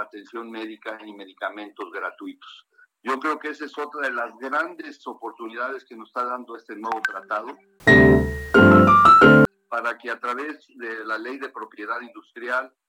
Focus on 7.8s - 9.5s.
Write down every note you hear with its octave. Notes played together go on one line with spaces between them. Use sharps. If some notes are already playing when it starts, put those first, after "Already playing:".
D2 C3 G3 A#6
G2 F3 A3 C4 F6
E6
D6
E6
D3 A3 C4 F6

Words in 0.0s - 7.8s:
atención médica y medicamentos gratuitos. Yo creo que esa es otra de las grandes oportunidades que nos está dando este nuevo tratado